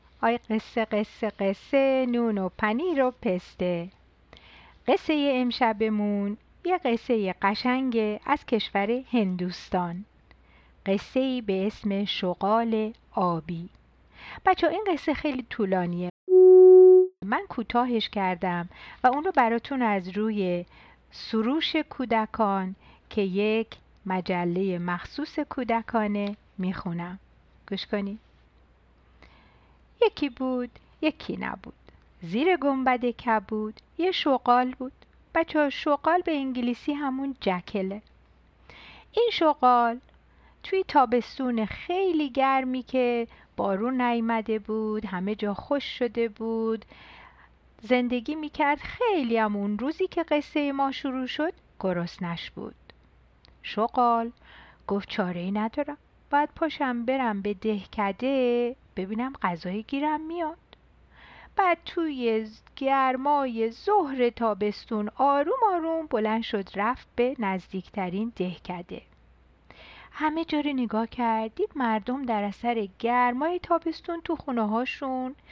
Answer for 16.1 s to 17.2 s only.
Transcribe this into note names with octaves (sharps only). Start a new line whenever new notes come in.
F#4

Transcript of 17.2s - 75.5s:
من کوتاهش کردم و اون رو براتون از روی سروش کودکان که یک مجله مخصوص کودکانه می‌خونم. گوش کنی یکی بود یکی نبود. زیر گنبد کبود یه شغال بود. بچه شغال به انگلیسی همون جکله. این شغال توی تابستون خیلی گرمی که بارون نیامده بود همه جا خوش شده بود. زندگی می‌کرد. خیلی هم اون روزی که قصه ما شروع شد گرسنش بود. شغال گفت چاره ای ندارم. باید پاشم برم به دهکده ببینم غذای گیرم میاد. بعد توی گرمای ظهر تابستون آروم آروم بلند شد رفت به نزدیکترین دهکده. همه جا رو نگاه کردید مردم در اثر گرمای تابستون تو خونه هاشون